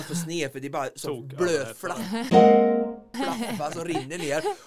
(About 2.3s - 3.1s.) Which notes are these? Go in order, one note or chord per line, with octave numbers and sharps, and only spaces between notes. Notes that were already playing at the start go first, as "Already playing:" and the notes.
G#3 A#3 C4 A#4 D#5 F#5